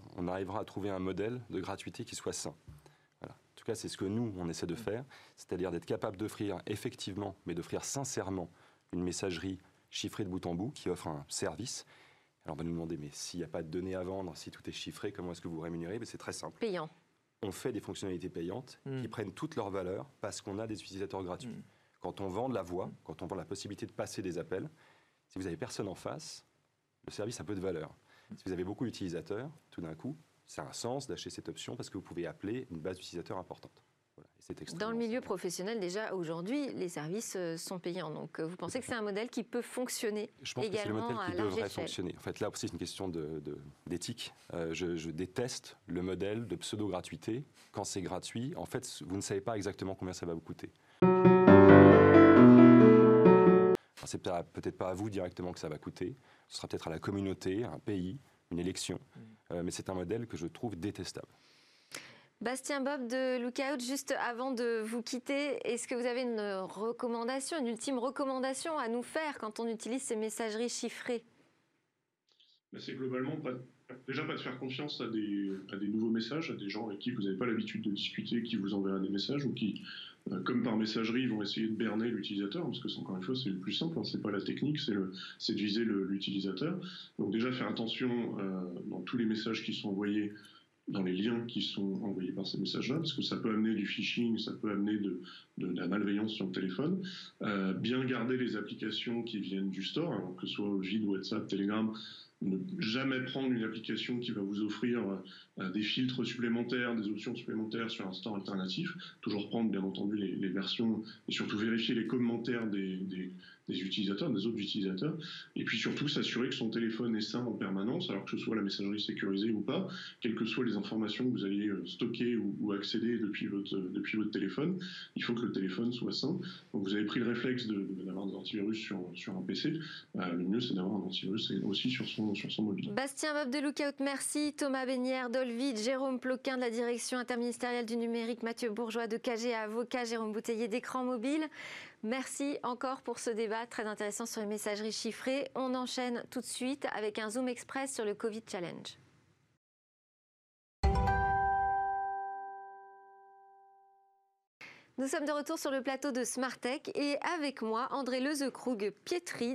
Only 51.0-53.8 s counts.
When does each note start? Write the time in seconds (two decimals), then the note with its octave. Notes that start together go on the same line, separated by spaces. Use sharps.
51.02 F#3
51.25 F#3
51.47 G2
51.69 G1
51.92 D3
52.14 E4
52.36 B2
52.58 E4
52.80 A3
53.03 A3
53.25 F#3
53.46 F#3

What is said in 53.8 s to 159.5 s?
C'est peut-être pas à vous directement que ça va coûter. Ce sera peut-être à la communauté, un pays, une élection. Mmh. mais c'est un modèle que je trouve détestable. Bastien Bob de Lookout, juste avant de vous quitter, est-ce que vous avez une recommandation, une ultime recommandation à nous faire quand on utilise ces messageries chiffrées? Ben, C'est globalement déjà pas de faire confiance à des, nouveaux messages, à des gens avec qui vous n'avez pas l'habitude de discuter, qui vous enverront des messages ou qui comme par messagerie, vont essayer de berner l'utilisateur, parce que encore une fois, c'est le plus simple, hein, c'est pas la technique, c'est de viser l'utilisateur. Donc déjà faire attention dans tous les messages qui sont envoyés dans les liens qui sont envoyés par ces messages-là, parce que ça peut amener du phishing, ça peut amener de, la malveillance sur le téléphone. Euh, bien garder les applications qui viennent du store, que ce soit Vide, WhatsApp, Telegram, ne jamais prendre une application qui va vous offrir euh, des filtres supplémentaires, des options supplémentaires sur un store alternatif. Toujours prendre, bien entendu, les, versions et surtout vérifier les commentaires des utilisateurs, des autres utilisateurs, et puis surtout s'assurer que son téléphone est sain en permanence, alors que ce soit la messagerie sécurisée ou pas, quelles que soient les informations que vous alliez euh, stocker ou, accéder depuis votre, depuis votre téléphone, il faut que le téléphone soit sain. Donc vous avez pris le réflexe d'avoir des antivirus sur, sur un PC, euh, le mieux c'est d'avoir un antivirus aussi sur son, sur son mobile. Bastien Bob de Lookout, merci. Thomas Bénière d'Olvid, Jérôme Ploquin de la direction interministérielle du numérique, Mathieu Bourgeois de KG Avocat, Jérôme Bouteiller d'écran mobile. Merci encore pour ce débat très intéressant sur les messageries chiffrées. On enchaîne tout de suite avec un Zoom Express sur le Covid Challenge. Nous sommes de retour sur le plateau de Smartech et avec moi André Lezekrug Pietri,